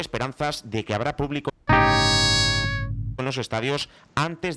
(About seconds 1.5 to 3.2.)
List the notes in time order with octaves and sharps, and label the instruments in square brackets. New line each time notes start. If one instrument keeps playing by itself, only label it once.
[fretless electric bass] G1 A2 C#3 [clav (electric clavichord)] D#4 G4 [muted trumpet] C#5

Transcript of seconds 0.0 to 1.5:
esperanzas de que habrá público